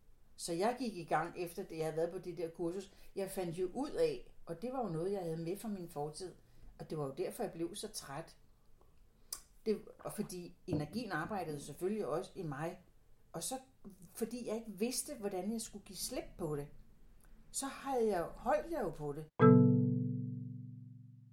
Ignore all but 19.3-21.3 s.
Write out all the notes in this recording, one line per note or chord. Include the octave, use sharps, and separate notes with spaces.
A#2 C#3 F#3 B3 A4 E6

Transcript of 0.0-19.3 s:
Så jeg gik i gang efter det, jeg havde været på det der kursus. Jeg fandt jo ud af, og det var jo noget, jeg havde med fra min fortid, og det var jo derfor, jeg blev så træt. Det, og fordi energien arbejdede selvfølgelig også i mig. Og så, fordi jeg ikke vidste, hvordan jeg skulle give slip på det, så havde jeg, holdt jeg jo på det.